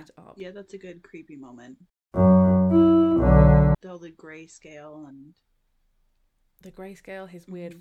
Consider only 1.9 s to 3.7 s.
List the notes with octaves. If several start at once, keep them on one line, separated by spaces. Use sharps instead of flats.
F#2
E4
B1 D3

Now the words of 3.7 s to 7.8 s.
All the grayscale and the grayscale, his weird mm-hmm.